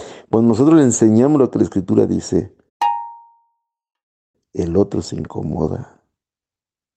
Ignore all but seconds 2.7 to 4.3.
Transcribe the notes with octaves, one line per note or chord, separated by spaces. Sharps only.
G#5 A#5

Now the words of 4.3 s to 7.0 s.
el otro se incomoda.